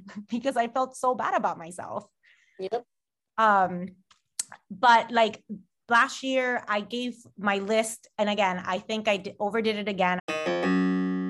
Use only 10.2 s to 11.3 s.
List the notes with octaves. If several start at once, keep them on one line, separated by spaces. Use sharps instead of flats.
D#3
F2
F#2